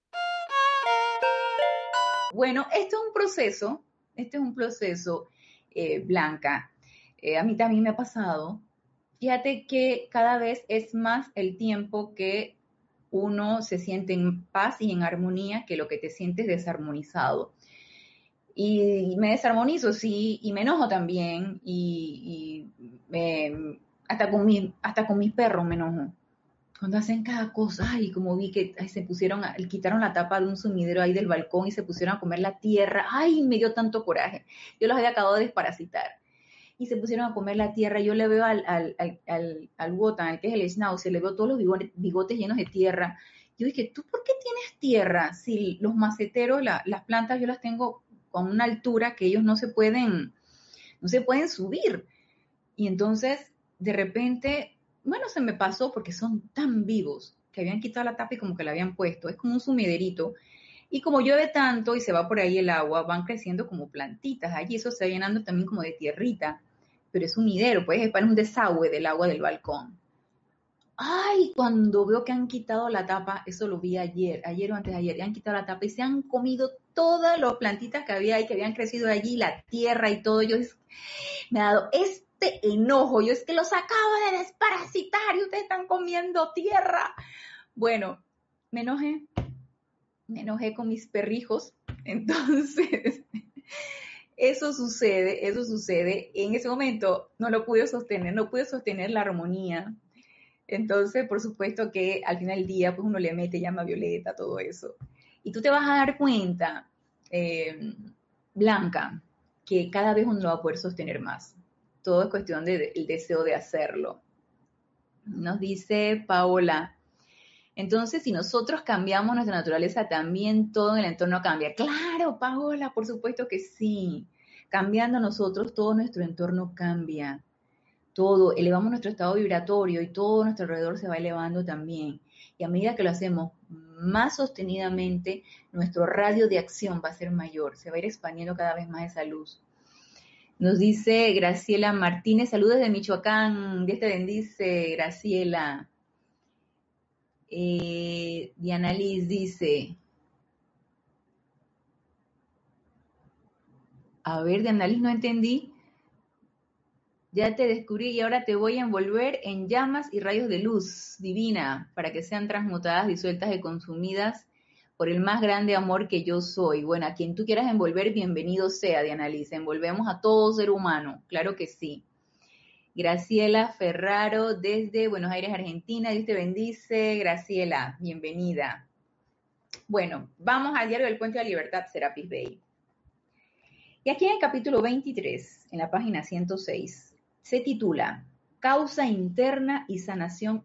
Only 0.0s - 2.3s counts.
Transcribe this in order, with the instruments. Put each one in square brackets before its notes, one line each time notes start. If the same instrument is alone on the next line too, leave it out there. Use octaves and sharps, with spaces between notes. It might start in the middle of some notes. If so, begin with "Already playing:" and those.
[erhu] F5
C#5
[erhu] A#4 [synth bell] F5
[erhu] A#4 [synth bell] C5 A#5
[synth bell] D5 F5
[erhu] B5 [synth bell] F#6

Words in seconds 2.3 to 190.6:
Bueno, esto es un proceso, este es un proceso, eh, Blanca. Eh, a mí también me ha pasado. Fíjate que cada vez es más el tiempo que uno se siente en paz y en armonía que lo que te sientes desarmonizado y me desarmonizo, sí, y me enojo también, y, hasta, con mi, hasta con mis perros me enojo. Cuando hacen cada cosa, ay, como vi que se pusieron, quitaron la tapa de un sumidero ahí del balcón y se pusieron a comer la tierra, ay, me dio tanto coraje. Yo los había acabado de desparasitar. Y se pusieron a comer la tierra. Yo le veo al, al, al, al, Wotan, que es el Schnauzer, le veo todos los bigotes, llenos de tierra. Yo dije, ¿tú por qué tienes tierra? Si los maceteros, las plantas, yo las tengo con una altura que ellos no se pueden, no se pueden subir. Y entonces, de repente, bueno, se me pasó porque son tan vivos que habían quitado la tapa y como que la habían puesto. Es como un sumiderito. Y como llueve tanto y se va por ahí el agua, van creciendo como plantitas. Allí eso se va llenando también como de tierrita. Pero es un midero, pues es para un desagüe del agua del balcón. Ay, cuando veo que han quitado la tapa, eso lo vi ayer, ayer o antes de ayer, han quitado la tapa y se han comido todas las plantitas que había ahí, que habían crecido allí, la tierra y todo. Yo me ha dado este enojo. Yo es que los acabo de desparasitar y ustedes están comiendo tierra. Bueno, me enojé. Me enojé con mis perrijos. Entonces, eso sucede, eso sucede. En ese momento no lo pude sostener, no pude sostener la armonía. Entonces, por supuesto que al final del día, pues uno le mete llama violeta, todo eso. Y tú te vas a dar cuenta, eh, Blanca, que cada vez uno lo va a poder sostener más. Todo es cuestión del deseo de hacerlo. Nos dice Paola, entonces si nosotros cambiamos nuestra naturaleza, también todo en el entorno cambia. Claro, Paola, por supuesto que sí. Cambiando nosotros, todo nuestro entorno cambia todo, elevamos nuestro estado vibratorio y todo nuestro alrededor se va elevando también. Y a medida que lo hacemos más sostenidamente, nuestro radio de acción va a ser mayor, se va a ir expandiendo cada vez más esa luz. Nos dice Graciela Martínez, saludos de Michoacán, Dios te bendice, Graciela. Eh, Diana Liz dice, a ver, Diana Liz, no entendí. Ya te descubrí y ahora te voy a envolver en llamas y rayos de luz divina para que sean transmutadas, disueltas y consumidas por el más grande amor que yo soy. Bueno, a quien tú quieras envolver, bienvenido sea, Diana Lisa. Envolvemos a todo ser humano, claro que sí. Graciela Ferraro desde Buenos Aires, Argentina. Dios te bendice. Graciela, bienvenida. Bueno, vamos al diario del Puente de la Libertad, Serapis Bay. Y aquí en el capítulo 23, en la página 106, se titula Causa interna y sanación